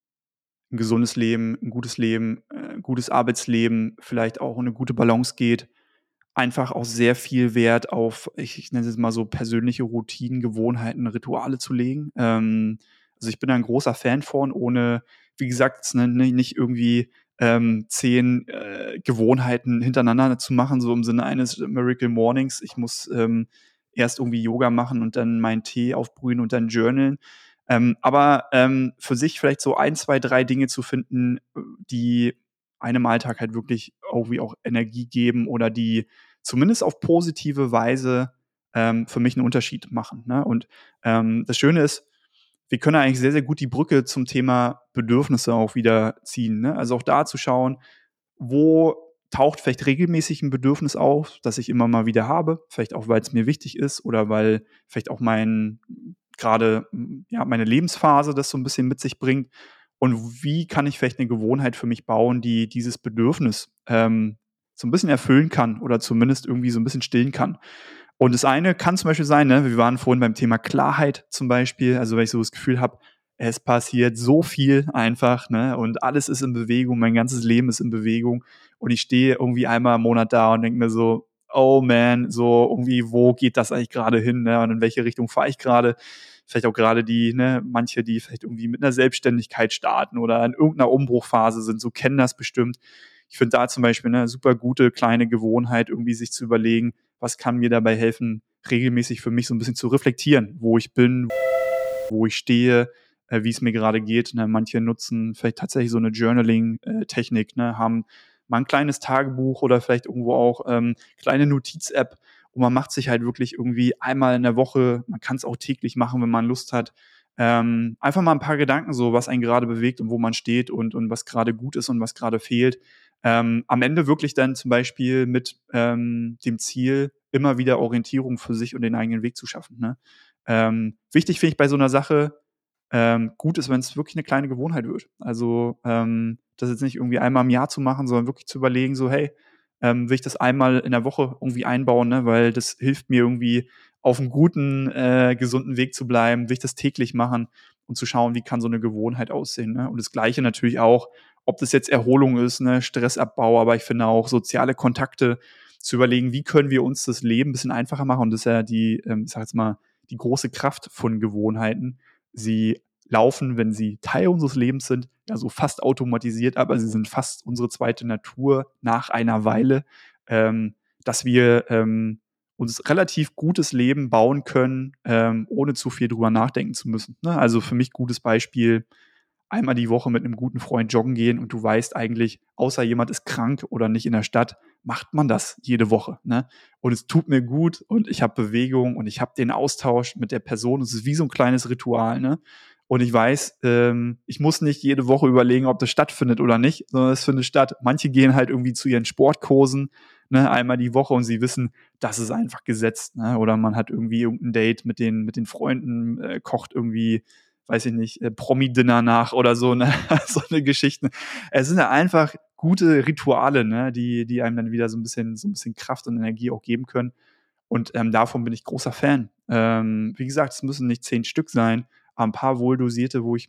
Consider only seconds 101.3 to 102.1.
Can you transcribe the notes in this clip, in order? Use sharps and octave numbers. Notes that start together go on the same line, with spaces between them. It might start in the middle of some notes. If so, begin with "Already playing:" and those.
Already playing: C5 E5